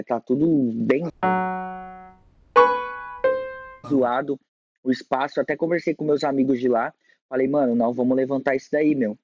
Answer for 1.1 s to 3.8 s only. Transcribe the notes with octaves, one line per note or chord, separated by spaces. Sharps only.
F#3
B4 G#5 B5 C#6
C5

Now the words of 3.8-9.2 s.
zoado o espaço. Até conversei com meus amigos de lá, falei, mano, não, vamos levantar isso daí, meu.